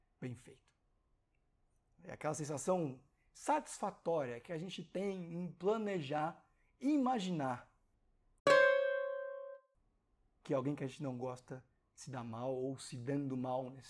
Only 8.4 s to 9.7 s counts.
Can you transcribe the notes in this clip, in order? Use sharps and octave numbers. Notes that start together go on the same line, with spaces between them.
C5 C#5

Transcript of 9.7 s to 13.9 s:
que alguém que a gente não gosta se dá mal ou se dando mal nesse